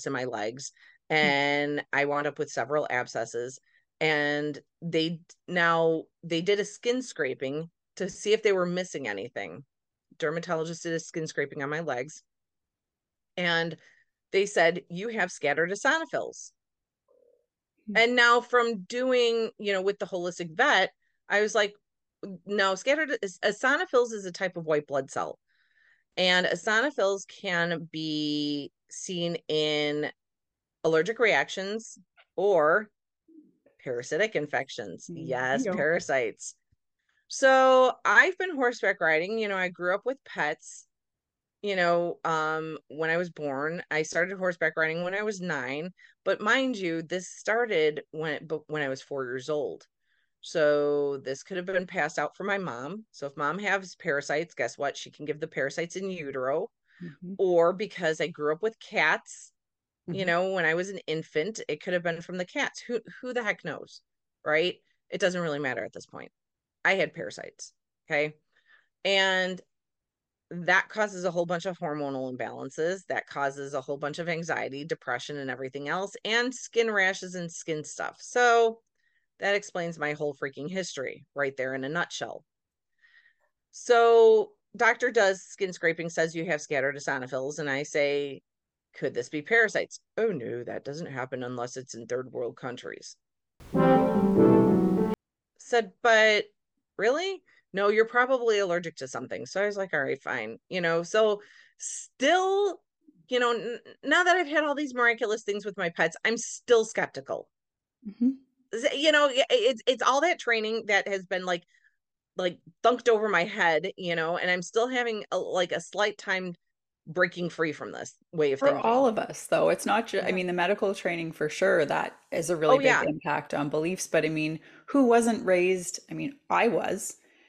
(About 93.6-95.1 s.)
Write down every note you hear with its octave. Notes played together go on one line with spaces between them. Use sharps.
E3 F#3 G3 C4
A3
G3
C2 B2 E3 A3 D4 A4
F#3
A3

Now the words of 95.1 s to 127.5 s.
Said, but really? No, you're probably allergic to something. So I was like, all right, fine. You know, so still, you know, n- now that I've had all these miraculous things with my pets, I'm still skeptical. Mm-hmm you know it's it's all that training that has been like like thunked over my head you know and i'm still having a, like a slight time breaking free from this way of for thinking. all of us though it's not just i mean the medical training for sure that is a really oh, big yeah. impact on beliefs but i mean who wasn't raised i mean i was